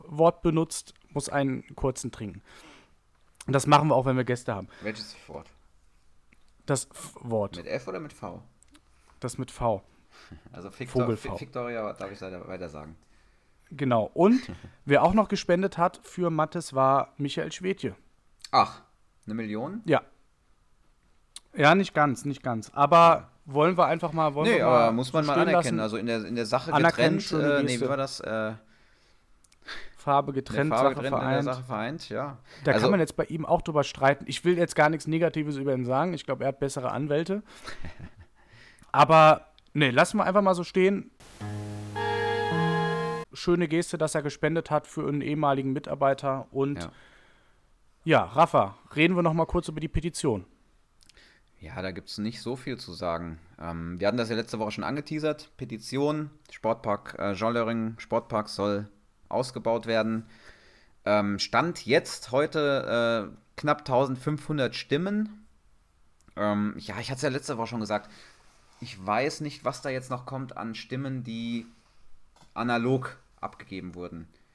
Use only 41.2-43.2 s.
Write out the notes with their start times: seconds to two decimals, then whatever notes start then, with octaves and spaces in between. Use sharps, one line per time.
41.41 G#2
41.96 A#3 G#4 A5 A#5
42.51 E3 A#3 C6